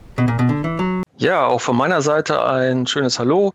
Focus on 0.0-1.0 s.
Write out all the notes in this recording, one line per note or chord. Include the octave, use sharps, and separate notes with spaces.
B2
A#2
B2
D3
E3
F#3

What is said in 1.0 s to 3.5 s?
Ja, auch von meiner Seite ein schönes Hallo.